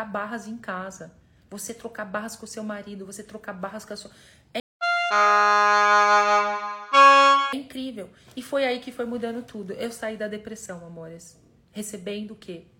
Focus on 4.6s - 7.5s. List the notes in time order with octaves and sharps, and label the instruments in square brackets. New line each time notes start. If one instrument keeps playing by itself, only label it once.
[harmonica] F5
G#3
C#4 C#5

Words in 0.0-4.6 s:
barras em casa. Você trocar barras com o seu marido, você trocar barras com a sua. É